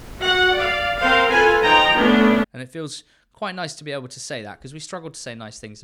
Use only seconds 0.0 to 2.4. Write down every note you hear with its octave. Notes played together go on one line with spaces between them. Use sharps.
F#4 F#5
D5 F5
C4 A#4 C5 F5
F4 A4 B4 G#5
F3 D#4 G5 A#5
A3 B3 C#4 D4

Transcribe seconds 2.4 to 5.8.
And it feels quite nice to be able to say that because we struggled to say nice things